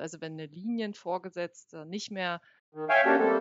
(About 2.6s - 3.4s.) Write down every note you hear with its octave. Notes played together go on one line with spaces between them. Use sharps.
D#3
C#5 E5 F5 G5 G#5
A#3 C#4 D4 F#4 G4 A4
G3 A3 A#3 C4 A4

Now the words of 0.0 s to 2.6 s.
Also wenn eine Linienvorgesetzte nicht mehr